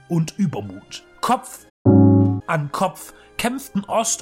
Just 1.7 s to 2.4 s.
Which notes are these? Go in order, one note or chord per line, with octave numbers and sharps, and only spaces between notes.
G#2 F#3 C#4 F#4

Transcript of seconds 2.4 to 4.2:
an Kopf kämpften Ost